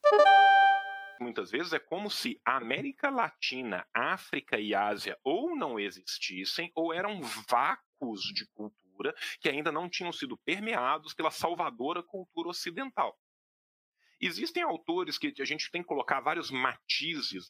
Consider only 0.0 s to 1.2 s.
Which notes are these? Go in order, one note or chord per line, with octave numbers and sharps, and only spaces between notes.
D5
G#4
D5
G5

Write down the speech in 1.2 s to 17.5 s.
muitas vezes, é como se a América Latina, África e Ásia ou não existissem, ou eram vácuos de cultura que ainda não tinham sido permeados pela salvadora cultura ocidental. Existem autores que a gente tem que colocar vários matizes